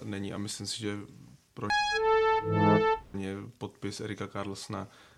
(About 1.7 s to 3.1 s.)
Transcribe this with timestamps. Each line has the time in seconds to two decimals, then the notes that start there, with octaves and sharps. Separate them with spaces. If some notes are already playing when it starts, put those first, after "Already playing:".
Already playing: G#5
1.93 A4
2.41 G#2 E3 A4